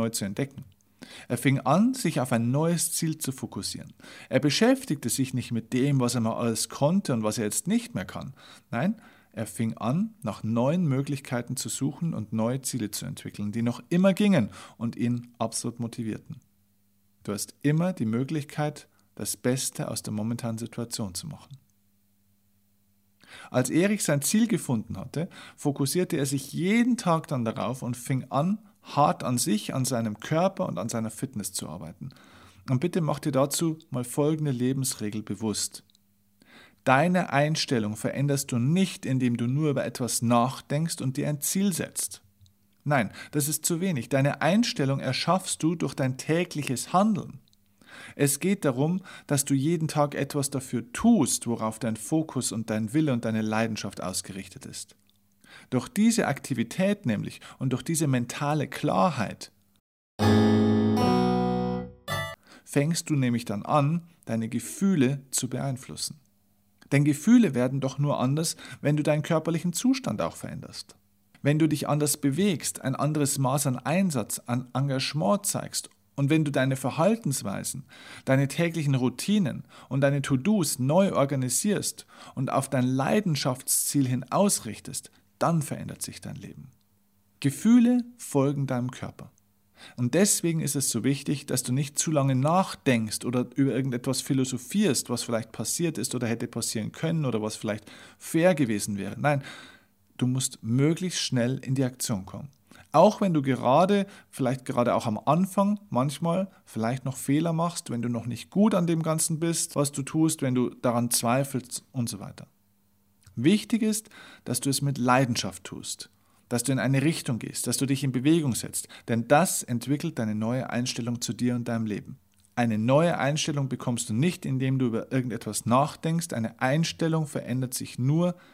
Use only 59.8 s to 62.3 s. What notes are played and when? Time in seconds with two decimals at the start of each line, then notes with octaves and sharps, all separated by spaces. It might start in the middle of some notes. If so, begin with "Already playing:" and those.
60.19 A1 G#2 A3 G#5 A5
60.97 B1 B3
62.08 D5 E5 A5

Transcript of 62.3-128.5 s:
fängst du nämlich dann an, deine Gefühle zu beeinflussen. Denn Gefühle werden doch nur anders, wenn du deinen körperlichen Zustand auch veränderst. Wenn du dich anders bewegst, ein anderes Maß an Einsatz, an Engagement zeigst und wenn du deine Verhaltensweisen, deine täglichen Routinen und deine To-Dos neu organisierst und auf dein Leidenschaftsziel hin ausrichtest, dann verändert sich dein Leben. Gefühle folgen deinem Körper. Und deswegen ist es so wichtig, dass du nicht zu lange nachdenkst oder über irgendetwas philosophierst, was vielleicht passiert ist oder hätte passieren können oder was vielleicht fair gewesen wäre. Nein, du musst möglichst schnell in die Aktion kommen. Auch wenn du gerade, vielleicht gerade auch am Anfang, manchmal vielleicht noch Fehler machst, wenn du noch nicht gut an dem Ganzen bist, was du tust, wenn du daran zweifelst und so weiter. Wichtig ist, dass du es mit Leidenschaft tust dass du in eine Richtung gehst, dass du dich in Bewegung setzt, denn das entwickelt deine neue Einstellung zu dir und deinem Leben. Eine neue Einstellung bekommst du nicht, indem du über irgendetwas nachdenkst, eine Einstellung verändert sich nur,